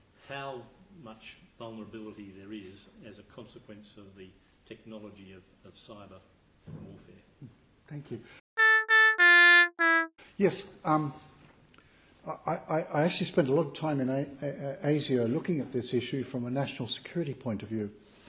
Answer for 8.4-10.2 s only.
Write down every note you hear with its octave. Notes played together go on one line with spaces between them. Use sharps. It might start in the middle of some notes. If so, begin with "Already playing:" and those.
A4
A4
F4
E4